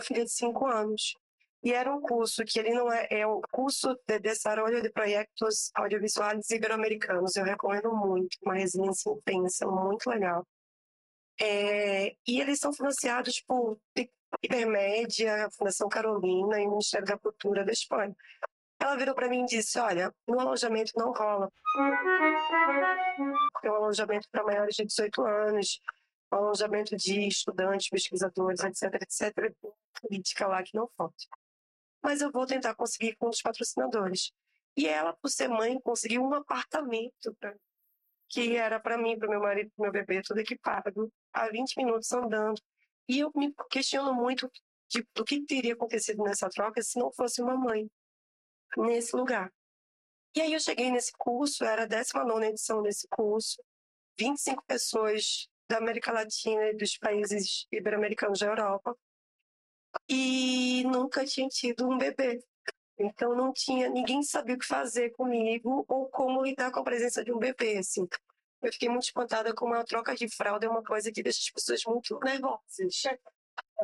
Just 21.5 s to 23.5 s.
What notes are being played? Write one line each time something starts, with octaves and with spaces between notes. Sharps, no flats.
D#6
C#4
B4
F#4
D#4
A#5
E4
C#4
F#4
F#5
C#4
D6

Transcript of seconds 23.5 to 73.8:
porque é um alojamento para maiores de 18 anos, um alojamento de estudantes, pesquisadores, etc, etc. Política lá que não falta mas eu vou tentar conseguir com os patrocinadores. E ela, por ser mãe, conseguiu um apartamento pra, que era para mim, para meu marido, para meu bebê, tudo equipado, a 20 minutos andando. E eu me questiono muito de, do que teria acontecido nessa troca se não fosse uma mãe nesse lugar. E aí eu cheguei nesse curso, era a 19 edição desse curso, 25 pessoas da América Latina e dos países ibero-americanos da Europa, e nunca tinha tido um bebê. Então não tinha, ninguém sabia o que fazer comigo ou como lidar com a presença de um bebê, assim. Eu fiquei muito espantada com uma troca de fralda, é uma coisa que deixa as pessoas muito nervosas.